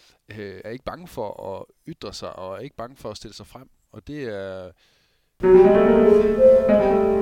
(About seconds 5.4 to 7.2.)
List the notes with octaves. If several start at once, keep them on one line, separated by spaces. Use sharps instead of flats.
F#3 F#4
G3
G#3
A3
A#3
A3
G#4
C5
G#3
G3
A3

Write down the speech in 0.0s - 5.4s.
øh, er ikke bange for at ytre sig, og er ikke bange for at stille sig frem, og det er,